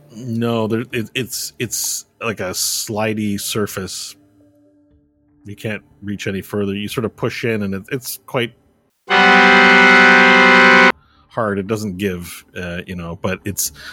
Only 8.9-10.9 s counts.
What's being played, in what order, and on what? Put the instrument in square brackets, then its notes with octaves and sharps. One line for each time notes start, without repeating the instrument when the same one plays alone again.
[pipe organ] F#3 G3 B3 C5 F#5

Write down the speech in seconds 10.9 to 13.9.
hard. It doesn't give, uh, you know, but it's